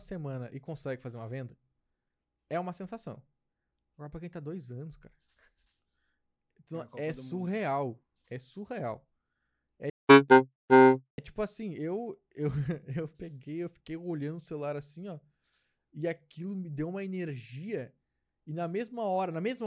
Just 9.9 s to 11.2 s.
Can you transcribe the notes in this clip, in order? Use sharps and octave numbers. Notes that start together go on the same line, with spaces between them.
C#3
C3
C3